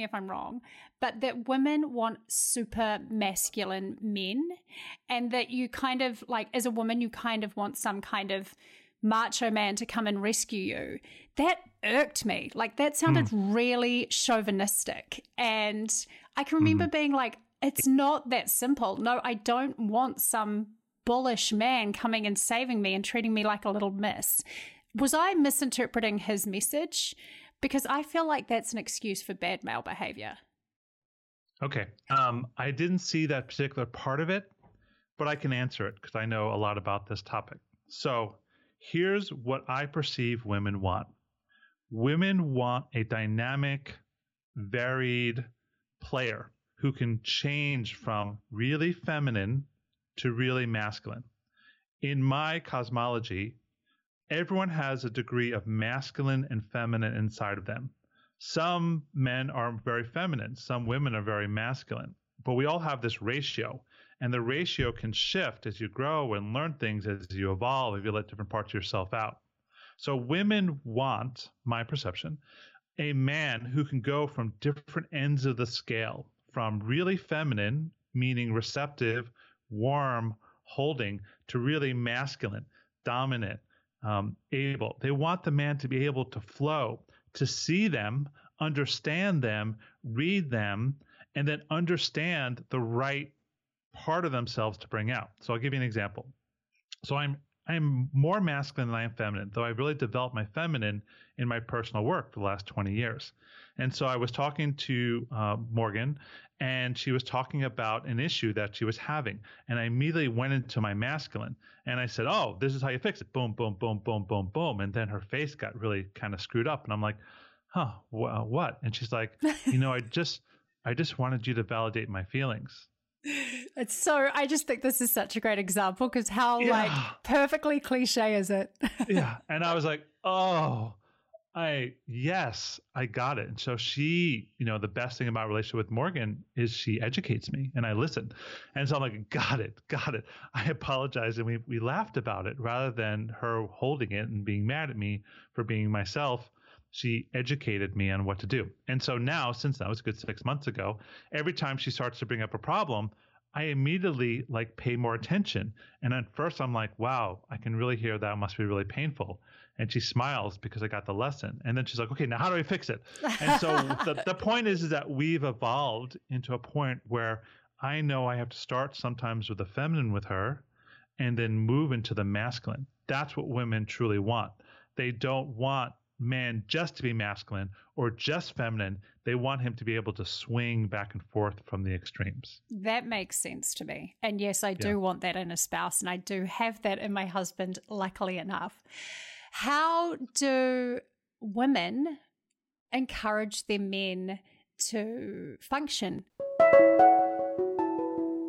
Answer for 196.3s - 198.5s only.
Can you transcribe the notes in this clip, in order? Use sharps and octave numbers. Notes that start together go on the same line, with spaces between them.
C#5
C#5 E5
C#5
E4
A4 F#5
C#5
C#5
F#4
E4 A5
B4
E4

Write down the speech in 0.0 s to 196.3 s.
if I'm wrong, but that women want super masculine men, and that you kind of like, as a woman, you kind of want some kind of macho man to come and rescue you. That irked me. Like that sounded mm. really chauvinistic. And I can remember mm. being like, it's not that simple. No, I don't want some bullish man coming and saving me and treating me like a little miss. Was I misinterpreting his message? Because I feel like that's an excuse for bad male behavior. Okay. Um, I didn't see that particular part of it, but I can answer it because I know a lot about this topic. So here's what I perceive women want women want a dynamic, varied player who can change from really feminine to really masculine. In my cosmology, everyone has a degree of masculine and feminine inside of them. Some men are very feminine, some women are very masculine, but we all have this ratio. And the ratio can shift as you grow and learn things as you evolve, if you let different parts of yourself out. So women want, my perception, a man who can go from different ends of the scale, from really feminine, meaning receptive, warm, holding, to really masculine, dominant, um, able. They want the man to be able to flow, to see them, understand them, read them, and then understand the right part of themselves to bring out. So I'll give you an example. So I'm I'm more masculine than I am feminine, though I've really developed my feminine in my personal work for the last 20 years. And so I was talking to uh, Morgan, and she was talking about an issue that she was having. And I immediately went into my masculine and I said, Oh, this is how you fix it. Boom, boom, boom, boom, boom, boom. And then her face got really kind of screwed up. And I'm like, Huh, wh- what? And she's like, You know, I just. I just wanted you to validate my feelings. It's so I just think this is such a great example because how yeah. like perfectly cliche is it? yeah. And I was like, oh, I yes, I got it. And so she, you know, the best thing about relationship with Morgan is she educates me and I listen. And so I'm like, got it, got it. I apologize. And we we laughed about it rather than her holding it and being mad at me for being myself she educated me on what to do. And so now, since that was a good six months ago, every time she starts to bring up a problem, I immediately like pay more attention. And at first I'm like, wow, I can really hear that must be really painful. And she smiles because I got the lesson. And then she's like, okay, now how do I fix it? And so the, the point is, is that we've evolved into a point where I know I have to start sometimes with the feminine with her and then move into the masculine. That's what women truly want. They don't want man just to be masculine or just feminine. They want him to be able to swing back and forth from the extremes. That makes sense to me. And yes, I do yeah. want that in a spouse, and I do have that in my husband, luckily enough. How do women encourage their men to function